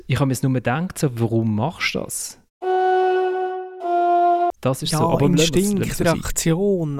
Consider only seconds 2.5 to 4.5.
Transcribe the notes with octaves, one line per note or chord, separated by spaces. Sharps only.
F#4
F4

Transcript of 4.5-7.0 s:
Das ist ja, so. Aber Instinkt, Reaktion.